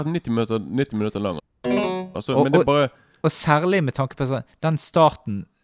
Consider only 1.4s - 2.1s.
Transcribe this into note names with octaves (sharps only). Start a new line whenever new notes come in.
B2
G3
G#3
F#3